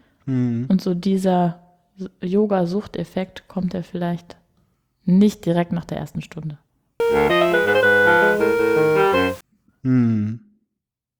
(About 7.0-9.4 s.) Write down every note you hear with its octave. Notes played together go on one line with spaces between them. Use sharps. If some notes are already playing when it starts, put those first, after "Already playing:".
Already playing: A#4
D2
F3 D#5
E5
G#3
B4
G#2 B4
C5
G#2 B4
F3
G#3
A2 A#4
A2
D#3
G3
F#2 C5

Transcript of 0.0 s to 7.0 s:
Hm, Und so dieser Yoga-Suchteffekt kommt ja vielleicht nicht direkt nach der ersten Stunde.